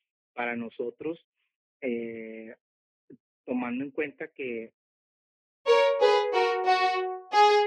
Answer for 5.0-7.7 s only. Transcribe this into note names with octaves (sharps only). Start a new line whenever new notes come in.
A#4 C#5
G#4 B4
F#4 A#4
F#4
G#4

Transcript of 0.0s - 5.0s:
para nosotros, eh, tomando en cuenta que,